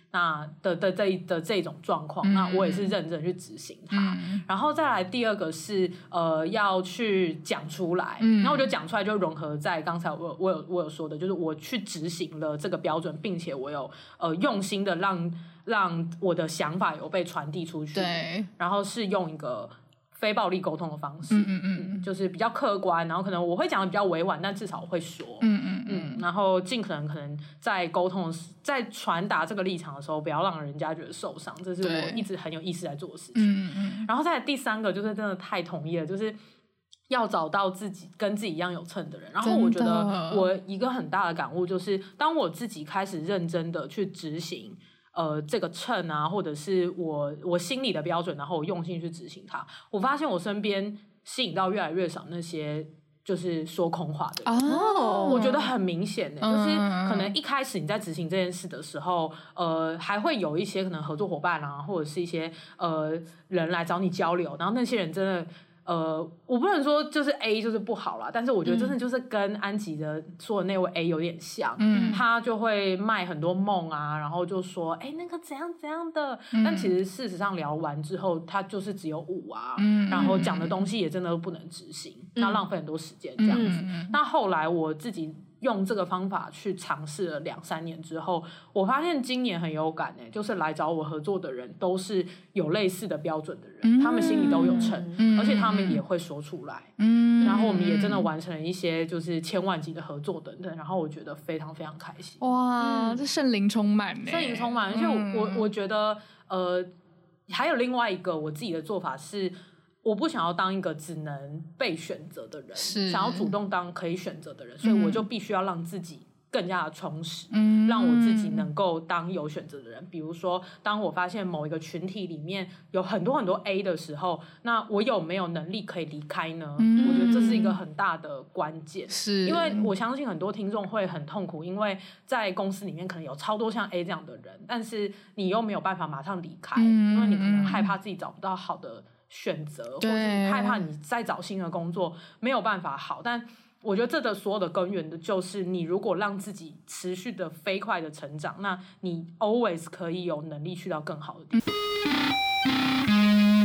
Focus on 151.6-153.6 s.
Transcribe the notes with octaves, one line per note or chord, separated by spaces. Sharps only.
G#4
C4 D4
G5
C4 D4
G#3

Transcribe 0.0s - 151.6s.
那的的这的这种状况，嗯、那我也是认真去执行它。嗯、然后再来第二个是呃要去讲出来，嗯、然后我就讲出来就融合在刚才我我有我有说的，就是我去执行了这个标准，并且我有呃用心的让让我的想法有被传递出去，对，然后是用一个。非暴力沟通的方式，嗯嗯嗯，就是比较客观，然后可能我会讲的比较委婉，但至少我会说，嗯嗯。嗯，然后尽可能可能在沟通在传达这个立场的时候，不要让人家觉得受伤，这是我一直很有意识在做的事情。嗯嗯，然后再来第三个就是真的太同意了，就是要找到自己跟自己一样有秤的人。然后我觉得我一个很大的感悟就是，当我自己开始认真的去执行。呃，这个秤啊，或者是我我心里的标准，然后我用心去执行它。我发现我身边吸引到越来越少那些就是说空话的人。哦，我觉得很明显的，就是可能一开始你在执行这件事的时候，呃，还会有一些可能合作伙伴啊，或者是一些呃人来找你交流，然后那些人真的。呃，我不能说就是 A 就是不好啦，但是我觉得真的就是跟安吉的说的那位 A 有点像，嗯，他就会卖很多梦啊，然后就说哎、欸、那个怎样怎样的，嗯、但其实事实上聊完之后，他就是只有五啊，嗯，然后讲的东西也真的都不能执行，那、嗯、浪费很多时间这样子。嗯、那后来我自己。用这个方法去尝试了两三年之后，我发现今年很有感诶，就是来找我合作的人都是有类似的标准的人，嗯、他们心里都有秤，嗯、而且他们也会说出来。嗯，然后我们也真的完成了一些就是千万级的合作等等，然后我觉得非常非常开心。哇，嗯、这圣灵充满，圣灵充满，而且我，我觉得呃，还有另外一个我自己的做法是。我不想要当一个只能被选择的人，想要主动当可以选择的人，所以我就必须要让自己更加的充实，嗯，让我自己能够当有选择的人。比如说，当我发现某一个群体里面有很多很多 A 的时候，那我有没有能力可以离开呢？嗯，我觉得这是一个很大的关键，是因为我相信很多听众会很痛苦，因为在公司里面可能有超多像 A 这样的人，但是你又没有办法马上离开，因为你可能害怕自己找不到好的。选择，或是害怕你再找新的工作没有办法好，但 我觉得这的所有的根源的就是你如果让自己持续的飞快的成长，那你 always 可以有能力去到更好的地方。